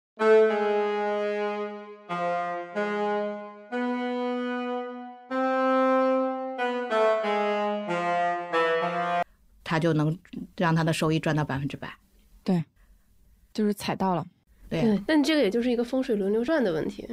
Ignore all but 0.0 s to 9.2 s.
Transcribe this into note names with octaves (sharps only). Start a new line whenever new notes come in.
A3
G#3
F3
G#3
B3
C4
B3
A3
G#3
F3
E3
F3